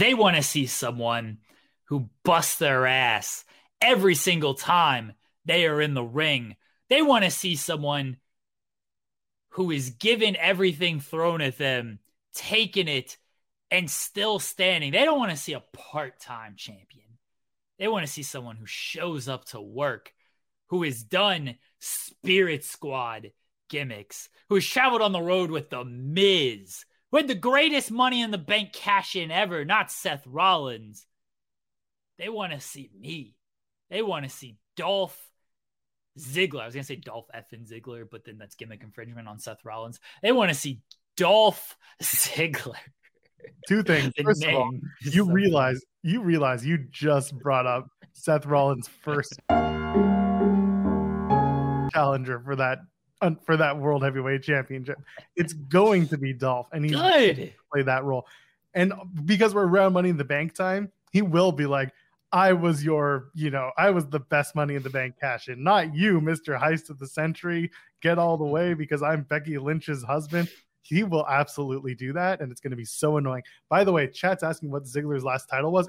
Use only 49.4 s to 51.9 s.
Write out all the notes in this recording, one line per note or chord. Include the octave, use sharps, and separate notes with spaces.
D#2 F5
G3
G3
D#2
C#3 G#5